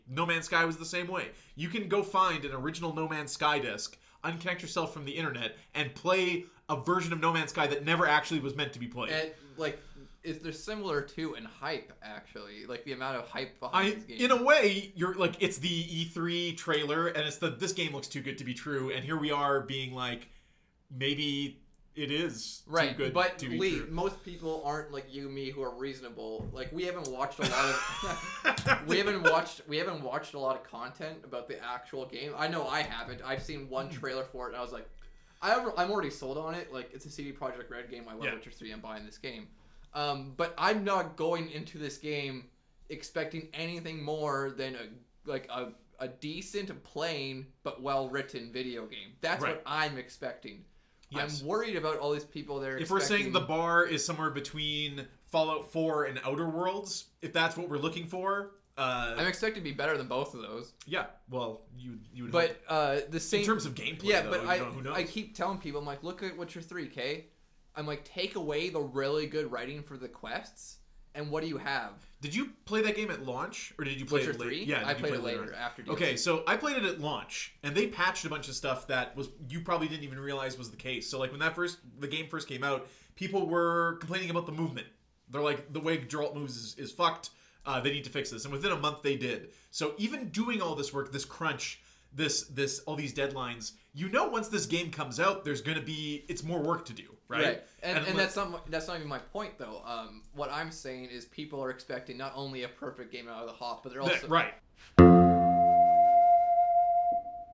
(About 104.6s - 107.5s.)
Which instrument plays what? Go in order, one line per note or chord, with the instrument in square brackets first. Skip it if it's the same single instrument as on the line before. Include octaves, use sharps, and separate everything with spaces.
[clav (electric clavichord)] F2 [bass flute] F5